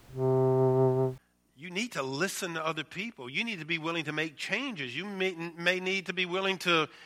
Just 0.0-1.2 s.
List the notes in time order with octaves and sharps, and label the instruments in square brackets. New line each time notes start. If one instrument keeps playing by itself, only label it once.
[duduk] C3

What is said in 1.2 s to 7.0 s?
You need to listen to other people. You need to be willing to make changes. You may, may need to be willing to